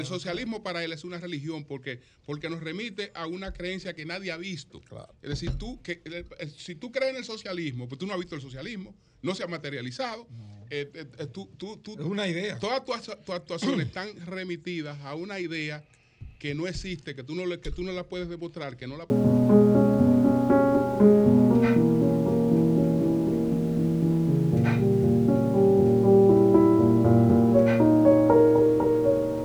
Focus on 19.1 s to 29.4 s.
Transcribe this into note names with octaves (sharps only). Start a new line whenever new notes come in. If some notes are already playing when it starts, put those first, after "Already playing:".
Already playing: B2 G#3 C#4
B2
G#3
C#4
B2
C#4
C#4
C#4
G#3
B2
A#3
E3
C#4
A#3
E3
C#4
E3
A#3
E3
E3
E3
C#3
A#2
G3
A#2
C#4
G3
A#2
G3
E4
E4
A#2
A#2
A#2
C#5
D#4
C#5
A#4
A#4
A#4
C#5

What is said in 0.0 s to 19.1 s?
El socialismo para él es una religión porque, porque nos remite a una creencia que nadie ha visto. Es decir, tú, que, si tú crees en el socialismo, pues tú no has visto el socialismo, no se ha materializado. eh, eh, eh, tú- tú- tú- Es una idea. Todas tus tus actuaciones están remitidas a una idea que no existe, que tú no, que tú no la puedes demostrar, que no la